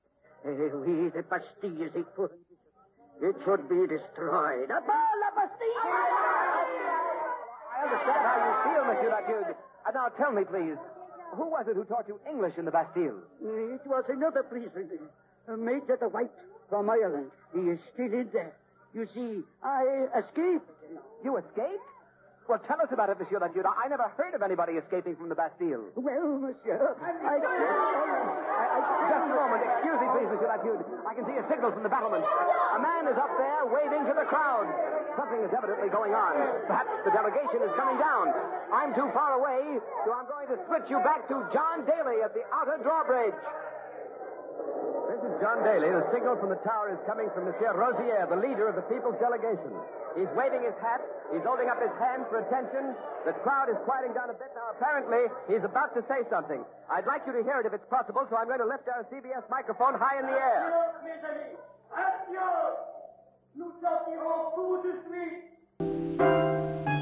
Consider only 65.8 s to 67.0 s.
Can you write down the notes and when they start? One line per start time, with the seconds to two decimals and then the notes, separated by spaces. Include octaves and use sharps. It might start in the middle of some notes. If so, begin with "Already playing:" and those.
Already playing: E3 D4 G4
66.19 D#3 E4 G4 C5 F5
66.87 D3 G#5